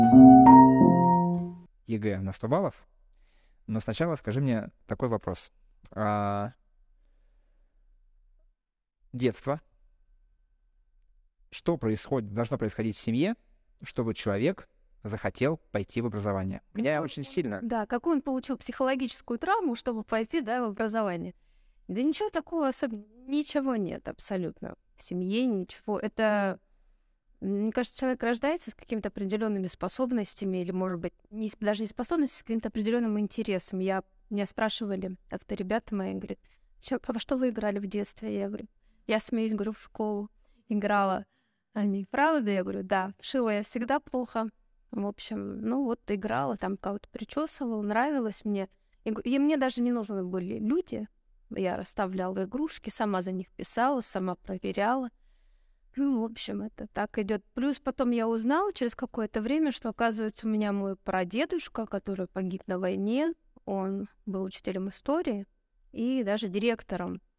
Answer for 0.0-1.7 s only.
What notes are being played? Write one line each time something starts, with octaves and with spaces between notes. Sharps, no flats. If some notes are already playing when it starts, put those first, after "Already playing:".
Already playing: A#2 F#5
C2
C2 A#5
F3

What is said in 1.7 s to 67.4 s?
ЕГЭ на 100 баллов. Но сначала скажи мне такой вопрос. А, детство. Что происходит, должно происходить в семье, чтобы человек захотел пойти в образование? Меня очень сильно Да, какую он получил психологическую травму, чтобы пойти, да, в образование? Да ничего такого особенного, ничего нет абсолютно в семье, ничего. Это, мне кажется, человек рождается с какими-то определенными способностями, или, может быть, не, даже не способностями, с каким-то определенным интересом. Я, меня спрашивали как-то ребята мои, говорят, «Чё, во что вы играли в детстве? Я говорю, я смеюсь, говорю, в школу играла. Они, правда? Я говорю, да, шила я всегда плохо, в общем, ну вот играла, там кого-то причесывала, нравилось мне. И, и мне даже не нужны были люди. Я расставляла игрушки, сама за них писала, сама проверяла. Ну, в общем, это так идет. Плюс потом я узнала через какое-то время, что, оказывается, у меня мой прадедушка, который погиб на войне, он был учителем истории и даже директором